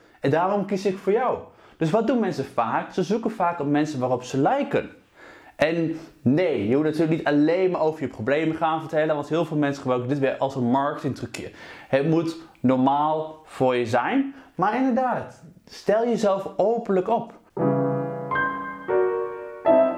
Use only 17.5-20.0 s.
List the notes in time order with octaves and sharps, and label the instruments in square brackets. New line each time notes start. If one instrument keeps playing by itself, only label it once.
[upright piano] C#3 E3 G3
C6 G6
F#4 A#4 D5
C4 D#4 E4 E5 A5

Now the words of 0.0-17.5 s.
En daarom kies ik voor jou. Dus wat doen mensen vaak? Ze zoeken vaak op mensen waarop ze lijken. En nee, je moet natuurlijk niet alleen maar over je problemen gaan vertellen, want heel veel mensen gebruiken dit weer als een marketingtrucje. Het moet normaal voor je zijn, maar inderdaad, stel jezelf openlijk op.